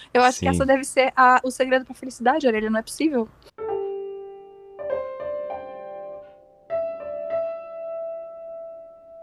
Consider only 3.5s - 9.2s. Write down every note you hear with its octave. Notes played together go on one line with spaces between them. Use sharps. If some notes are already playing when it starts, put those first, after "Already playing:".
A4
G4
D5
C5
D5
G5
E5
D5
E5